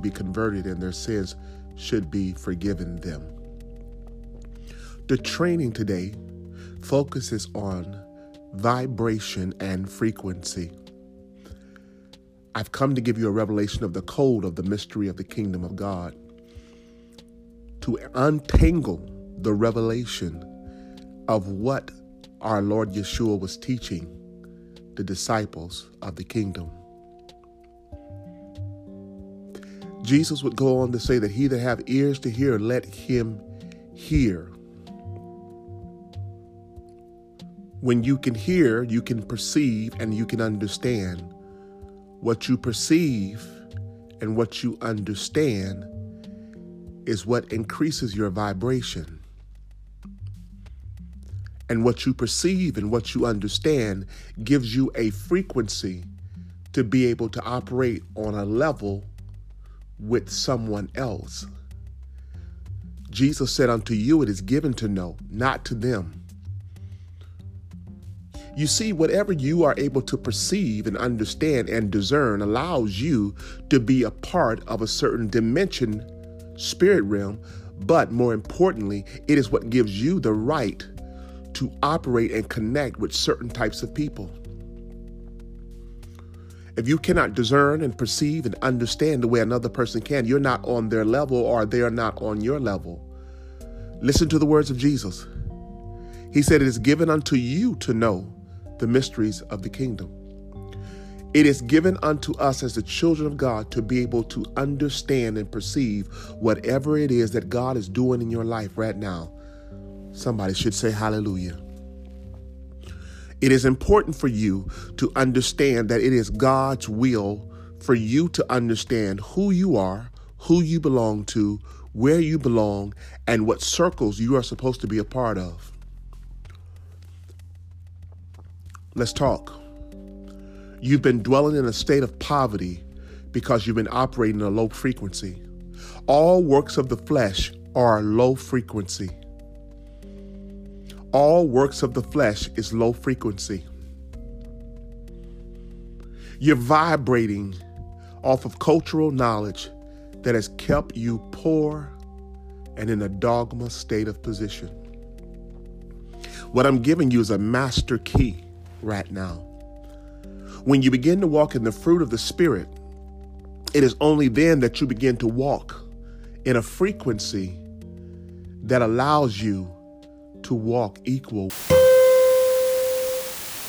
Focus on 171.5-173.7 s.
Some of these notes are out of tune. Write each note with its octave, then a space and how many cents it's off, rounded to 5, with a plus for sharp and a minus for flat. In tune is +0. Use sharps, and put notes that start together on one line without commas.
C5 -20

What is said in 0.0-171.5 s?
be converted and their sins should be forgiven them. The training today focuses on vibration and frequency. I've come to give you a revelation of the code of the mystery of the kingdom of God, to untangle the revelation of what our Lord Yeshua was teaching the disciples of the kingdom. Jesus would go on to say that he that have ears to hear, let him hear. When you can hear, you can perceive and you can understand. What you perceive and what you understand is what increases your vibration. And what you perceive and what you understand gives you a frequency to be able to operate on a level with someone else. Jesus said, Unto you it is given to know, not to them. You see, whatever you are able to perceive and understand and discern allows you to be a part of a certain dimension, spirit realm, but more importantly, it is what gives you the right to operate and connect with certain types of people. If you cannot discern and perceive and understand the way another person can, you're not on their level or they are not on your level. Listen to the words of Jesus. He said, It is given unto you to know the mysteries of the kingdom. It is given unto us as the children of God to be able to understand and perceive whatever it is that God is doing in your life right now. Somebody should say hallelujah. It is important for you to understand that it is God's will for you to understand who you are, who you belong to, where you belong, and what circles you are supposed to be a part of. Let's talk. You've been dwelling in a state of poverty because you've been operating in a low frequency. All works of the flesh are low frequency. All works of the flesh is low frequency. You're vibrating off of cultural knowledge that has kept you poor and in a dogma state of position. What I'm giving you is a master key right now. When you begin to walk in the fruit of the Spirit, it is only then that you begin to walk in a frequency that allows you to walk equal